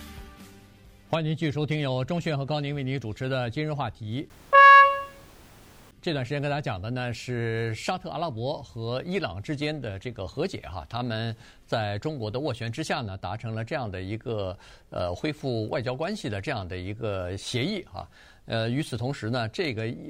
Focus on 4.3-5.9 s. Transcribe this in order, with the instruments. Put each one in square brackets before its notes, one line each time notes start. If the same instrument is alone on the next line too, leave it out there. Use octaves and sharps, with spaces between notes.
[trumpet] C#5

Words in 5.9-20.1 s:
这段时间跟大家讲的呢是沙特阿拉伯和伊朗之间的这个和解哈，他们在中国的斡旋之下呢，达成了这样的一个呃恢复外交关系的这样的一个协议哈。呃，与此同时呢，这个